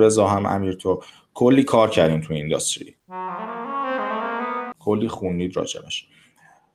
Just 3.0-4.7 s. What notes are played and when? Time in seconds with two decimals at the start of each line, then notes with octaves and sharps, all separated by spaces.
3.10 F#3
3.29 F3
3.38 A3
3.47 A#3
3.65 C#4
3.84 C4
3.98 G#3
4.10 A3
4.21 A#3
4.39 B3